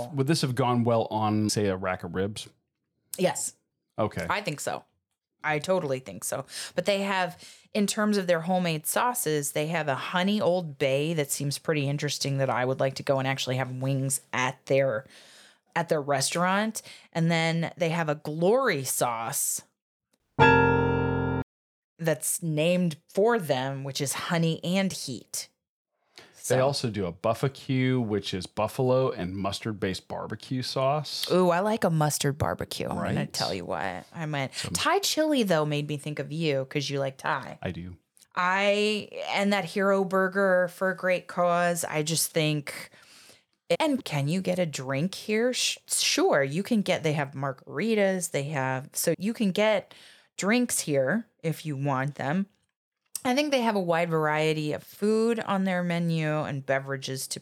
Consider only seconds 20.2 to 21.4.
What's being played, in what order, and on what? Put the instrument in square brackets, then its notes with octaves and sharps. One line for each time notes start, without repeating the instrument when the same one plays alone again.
[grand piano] F1 A#4 A5 G#6 E7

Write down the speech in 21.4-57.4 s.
that's named for them, which is honey and heat. they So- also do a buffacue, which is buffalo and mustard based barbecue sauce. Ooh, I like a mustard barbecue. I'm gonna tell you what. I meant Thai chili though made me think of you because you like Thai. I do. I and that hero burger for a great cause. I just think. And can you get a drink here? Sh- Sure, you can get. They have margaritas. They have so you can get drinks here if you want them. I think they have a wide variety of food on their menu and beverages to